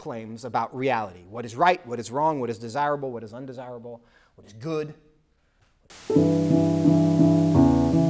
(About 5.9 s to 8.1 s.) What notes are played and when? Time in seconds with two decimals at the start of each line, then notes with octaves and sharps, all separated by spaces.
6.10 A4
6.15 G2 E3 B4
6.50 G2 E3
6.84 G2 E3
7.19 G2 E3
7.54 E2 C#3 E3
7.91 C#3 E3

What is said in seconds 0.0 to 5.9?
claims about reality what is right, what is wrong, what is desirable, what is undesirable, what is good, what